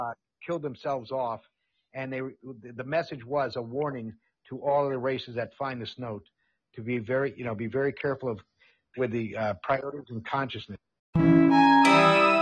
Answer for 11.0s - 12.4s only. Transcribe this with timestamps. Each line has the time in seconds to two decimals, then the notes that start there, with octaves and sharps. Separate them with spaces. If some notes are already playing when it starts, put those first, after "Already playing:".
11.15 E3 C#4 E4
11.51 G#5 A#5
11.85 G3 E4 D#6 E6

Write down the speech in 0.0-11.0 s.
killed themselves off, and they the message was a warning to all of the races that find this note to be very you know be very careful of with the uh, priorities and consciousness